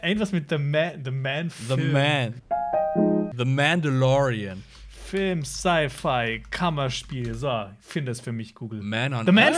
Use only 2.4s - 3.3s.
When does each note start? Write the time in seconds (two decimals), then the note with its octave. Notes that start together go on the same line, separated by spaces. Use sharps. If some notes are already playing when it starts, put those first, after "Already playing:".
2.51 F5 G#5
2.73 D#5 G5
2.95 F3 G#3 D#4